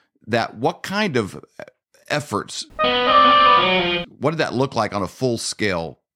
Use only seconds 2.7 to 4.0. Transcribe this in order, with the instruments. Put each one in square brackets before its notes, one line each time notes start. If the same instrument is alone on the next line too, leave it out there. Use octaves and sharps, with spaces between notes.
[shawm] D#5
[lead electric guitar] B3
[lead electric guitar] C4 [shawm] D#5
[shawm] D5
[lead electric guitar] B3
C4
B3
F3
F#3
F3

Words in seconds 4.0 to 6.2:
What did that look like on a full scale